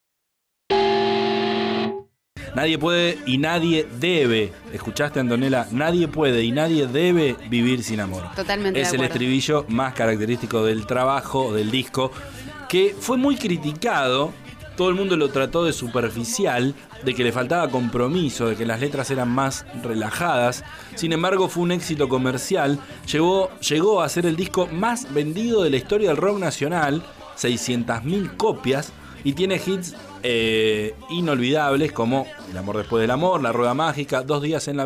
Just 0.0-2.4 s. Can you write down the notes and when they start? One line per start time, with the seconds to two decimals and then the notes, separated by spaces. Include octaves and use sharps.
0.71 A2 F4 G4 G#5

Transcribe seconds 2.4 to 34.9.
Nadie puede y nadie debe. ¿Escuchaste, Antonella? Nadie puede y nadie debe vivir sin amor. Totalmente Es de el estribillo más característico del trabajo, del disco, que fue muy criticado. Todo el mundo lo trató de superficial, de que le faltaba compromiso, de que las letras eran más relajadas. Sin embargo, fue un éxito comercial. Llegó, llegó a ser el disco más vendido de la historia del rock nacional, 600.000 copias, y tiene hits eh, inolvidables como El amor después del amor, La rueda mágica, Dos días en la